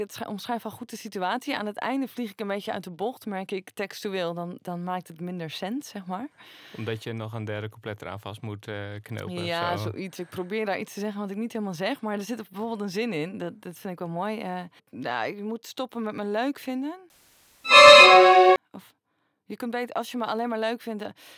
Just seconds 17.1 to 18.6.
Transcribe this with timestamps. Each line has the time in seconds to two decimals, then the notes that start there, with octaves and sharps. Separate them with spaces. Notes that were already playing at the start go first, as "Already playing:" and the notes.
17.70 C#5 D5 C6 D#6 E6
18.03 F#4 C#5